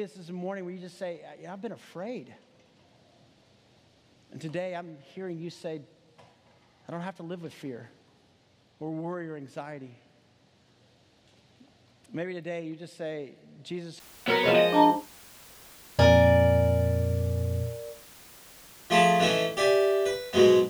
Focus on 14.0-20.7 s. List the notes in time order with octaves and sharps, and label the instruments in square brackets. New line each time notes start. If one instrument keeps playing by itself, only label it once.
[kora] F#3 F#4 A#4 [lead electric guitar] B3
[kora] F3 G#3 C#5
[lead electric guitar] D#5
[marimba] D4 A5 A#5
[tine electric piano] F2 A#2 [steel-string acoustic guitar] A#4 D5 G#5
[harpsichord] F3 A3 G#4 C#5 A5 B5
E3 A3 C#4 D#4 E5 G#5
G4 D5 E5 G#5
B4
G#2 B2 F#3 G#3 B3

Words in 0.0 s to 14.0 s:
this is a morning where you just say, I've been afraid. And today I'm hearing you say, I don't have to live with fear or worry or anxiety. Maybe today you just say, Jesus,